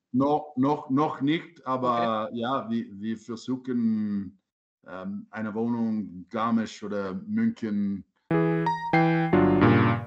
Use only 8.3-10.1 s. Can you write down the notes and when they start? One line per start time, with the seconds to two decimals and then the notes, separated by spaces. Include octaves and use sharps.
8.31 E3 G#4
8.66 A#5
8.93 E3 G5 C7
9.33 G1 F#3 D4 F4
9.61 G2 A#2 C#3